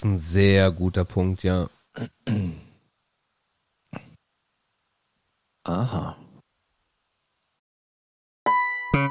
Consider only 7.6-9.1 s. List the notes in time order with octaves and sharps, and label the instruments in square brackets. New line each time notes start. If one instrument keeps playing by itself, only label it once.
[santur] B5
[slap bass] C#3